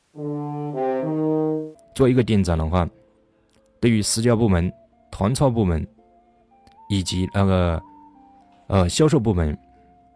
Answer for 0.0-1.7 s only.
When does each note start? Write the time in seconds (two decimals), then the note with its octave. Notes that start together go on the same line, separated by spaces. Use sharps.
0.16 D3
0.74 C3
1.02 D#3